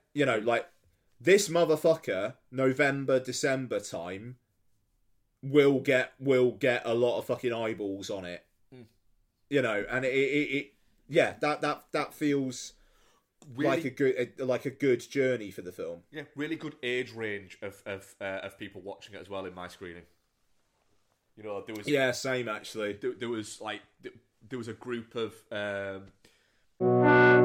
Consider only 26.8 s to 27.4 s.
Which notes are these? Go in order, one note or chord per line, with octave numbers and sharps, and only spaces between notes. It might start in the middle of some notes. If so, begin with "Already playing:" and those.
Already playing: B2 F#3
D4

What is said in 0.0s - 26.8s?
You know, like this motherfucker, November, December time, will get will get a lot of fucking eyeballs on it. Mm. You know, and it, it, it, yeah, that that that feels really, like a good like a good journey for the film. Yeah, really good age range of of uh, of people watching it as well in my screening. You know, there was yeah, same actually. There, there was like there was a group of um,